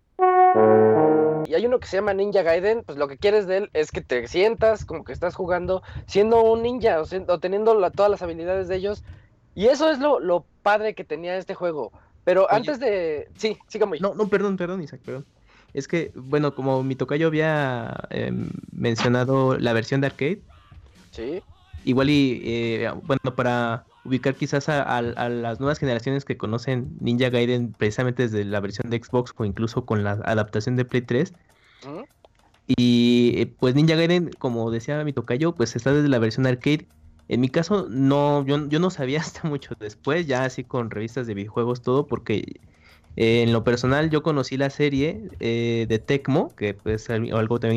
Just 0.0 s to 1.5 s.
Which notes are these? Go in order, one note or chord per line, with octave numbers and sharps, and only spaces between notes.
F#4
A2
D#3